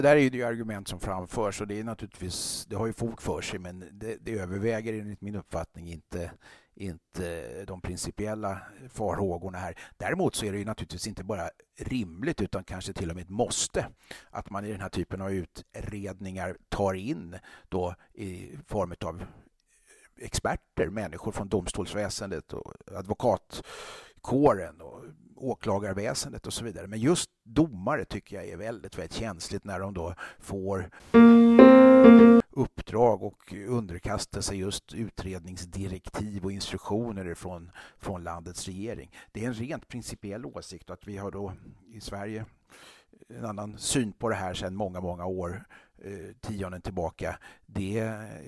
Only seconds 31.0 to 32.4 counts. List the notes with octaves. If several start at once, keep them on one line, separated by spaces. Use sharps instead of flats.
A#3
C4
A#3
A#3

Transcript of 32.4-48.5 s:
uppdrag och underkastar sig just utredningsdirektiv och instruktioner från, från landets regering. Det är en rent principiell åsikt att vi har då i Sverige en annan syn på det här sedan många, många år, eh, tionden tillbaka. Det